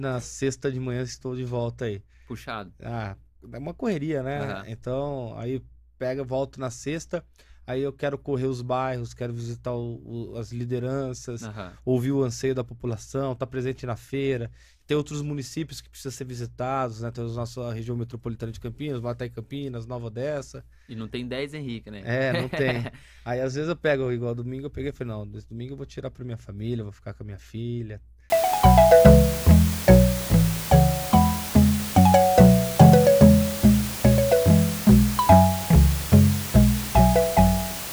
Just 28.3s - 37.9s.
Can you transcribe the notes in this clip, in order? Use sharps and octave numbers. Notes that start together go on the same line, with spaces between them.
E5
F#5
G#5
B1 B2 F#3 F#5 B5
E5 G#5
B4 E5
C#2 C#3 E3 G#3 B4 E5
E2 E3 G#3
B1 B2 F#3 C#5
G#1 G#2 E3
C#2 C#3 E3 C#5 F#5
E2 E3 G#3 F#5 B5
E2 C#3 G#3
F#2 F#3 F#5
G#5
C#5 F#5
C#2 B2 F#3 B4 E5
F#2 C#3 E3 G#3 C#5 F#5
B4
C#5
E2 C#3 E3 G#3 C#5
C#2 B2 G#3
C#2 B2 G#3 C#5
C#5
B4 E5
F#2 E3 G#3
B1 B2 G#3
B5
F#2 F#3 E5 G#5
C#2 C#3 E3
F#2 C#3 G#3
B1 B2 G#3
B1 B2 F#3 E5 G#5
B4 E5
G#1 F#2 F#3 E5 G#5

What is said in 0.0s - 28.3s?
na sexta de manhã estou de volta aí. Puxado. Ah, é uma correria, né? Uhum. Então, aí pega, volto na sexta, aí eu quero correr os bairros, quero visitar o, o, as lideranças, uhum. ouvir o anseio da população, estar tá presente na feira. Tem outros municípios que precisam ser visitados, né? Temos a nossa região metropolitana de Campinas, Bataí Campinas, Nova Odessa. E não tem 10 Henrique, né? É, não tem. aí às vezes eu pego, igual domingo, eu peguei e falei, não, domingo eu vou tirar para minha família, vou ficar com a minha filha,